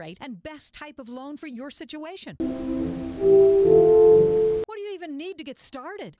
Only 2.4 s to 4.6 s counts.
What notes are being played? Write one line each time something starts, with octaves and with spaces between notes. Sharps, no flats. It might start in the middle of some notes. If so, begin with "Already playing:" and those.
Already playing: C4 E4
F2 E3
A2 E3 E4 G4
E2 C3 E3 F4 A4
G2 D3 F3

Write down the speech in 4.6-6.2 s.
What do you even need to get started?